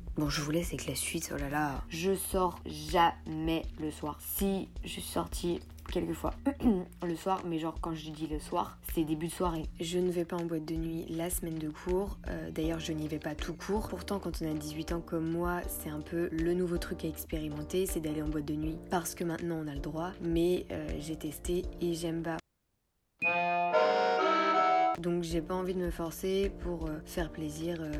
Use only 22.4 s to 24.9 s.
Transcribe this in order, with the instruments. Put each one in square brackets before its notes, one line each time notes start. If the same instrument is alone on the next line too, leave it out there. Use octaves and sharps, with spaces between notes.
[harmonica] F3 [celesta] D#7
[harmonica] A#4 C5 F#5 [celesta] D#5
[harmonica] G3 D#4 E4
E4 F#5